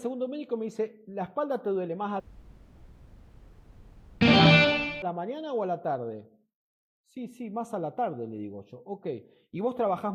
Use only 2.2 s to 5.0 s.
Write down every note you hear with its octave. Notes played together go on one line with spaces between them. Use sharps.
A#3
D4
G4
E3
D4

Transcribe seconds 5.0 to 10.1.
la mañana o a la tarde? Sí, sí, más a la tarde, le digo yo. Ok, ¿y vos trabajás